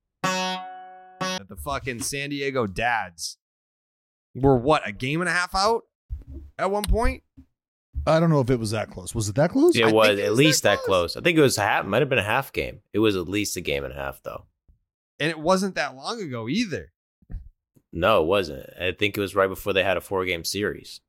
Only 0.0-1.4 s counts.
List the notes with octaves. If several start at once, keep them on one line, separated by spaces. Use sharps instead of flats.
F#3
F#3